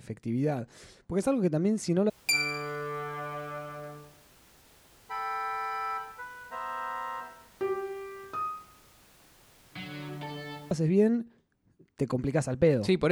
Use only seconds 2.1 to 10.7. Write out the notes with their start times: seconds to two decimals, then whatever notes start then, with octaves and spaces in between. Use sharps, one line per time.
2.29 D3 D7
5.10 A4 G5 B5
6.18 B4
6.51 B3 C5 E5 A#5
7.61 G4
8.33 D#6
9.77 D3 F#3
10.23 A4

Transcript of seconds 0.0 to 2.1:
efectividad. Porque es algo que también, si no lo